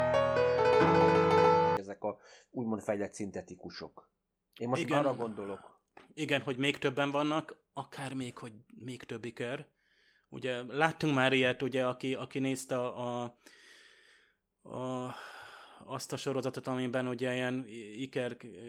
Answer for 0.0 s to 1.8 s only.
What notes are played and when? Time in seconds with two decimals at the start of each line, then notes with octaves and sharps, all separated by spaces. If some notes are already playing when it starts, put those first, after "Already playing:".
Already playing: E2 B2 D#5
0.14 C#5
0.36 B4
0.58 A4
0.65 B4
0.73 A4
0.80 F#2 E3 B4
0.87 A4
0.95 B4
1.01 A4
1.08 B4
1.15 A4
1.23 B4
1.31 A4
1.38 B4
1.44 A4